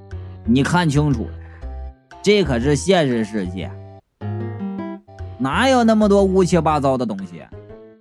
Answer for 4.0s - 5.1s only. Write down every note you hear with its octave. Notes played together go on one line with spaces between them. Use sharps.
G#2 F4
A#3
G3
E4